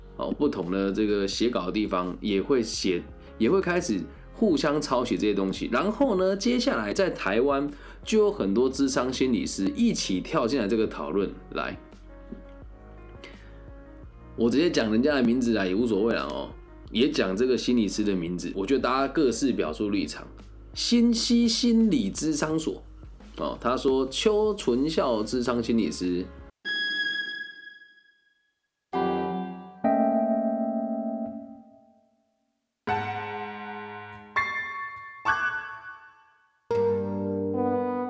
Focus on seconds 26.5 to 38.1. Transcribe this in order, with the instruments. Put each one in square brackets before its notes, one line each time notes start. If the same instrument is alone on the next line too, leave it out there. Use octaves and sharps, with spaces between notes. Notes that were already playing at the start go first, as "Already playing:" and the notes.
[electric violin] G#6
[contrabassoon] F2 [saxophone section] D#3 G4 [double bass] F#3 [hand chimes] F#5 G#5 B5
[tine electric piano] A3 A#3 C#4 D#5 E5 G5
[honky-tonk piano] G#2 F#5 A5
C#6 A6 C7
A5 C#6 D6 F#6 G#6
[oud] G2 A#3 [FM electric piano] A#4
[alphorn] B3